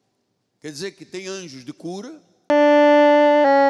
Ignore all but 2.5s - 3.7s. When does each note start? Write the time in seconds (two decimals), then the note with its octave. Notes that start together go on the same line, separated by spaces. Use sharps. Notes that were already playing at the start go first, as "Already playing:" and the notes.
Already playing: D4
3.45 C#4